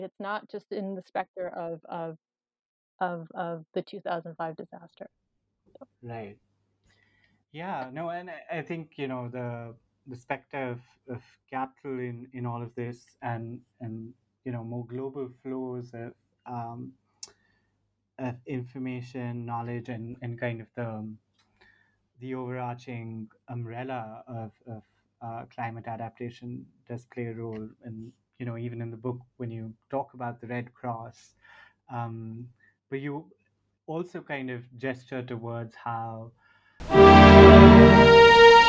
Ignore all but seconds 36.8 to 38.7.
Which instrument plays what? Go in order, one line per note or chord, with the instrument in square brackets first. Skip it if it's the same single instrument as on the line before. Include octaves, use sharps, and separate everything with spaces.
[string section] E2 D3 G3 A#3 E4 [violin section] G4
[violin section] A#4